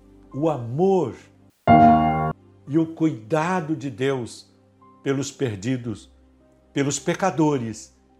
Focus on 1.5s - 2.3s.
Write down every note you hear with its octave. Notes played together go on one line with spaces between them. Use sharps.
D#2 D#3 F5